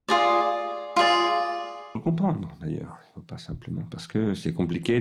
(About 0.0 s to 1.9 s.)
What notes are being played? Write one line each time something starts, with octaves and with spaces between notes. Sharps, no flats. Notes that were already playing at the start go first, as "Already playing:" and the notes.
F4 G#4 D5
F4 G#4 D5